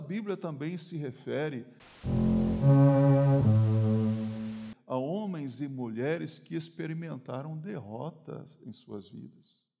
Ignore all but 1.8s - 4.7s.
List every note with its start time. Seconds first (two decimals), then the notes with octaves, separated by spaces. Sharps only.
2.08 F1
2.64 C#3
3.44 A2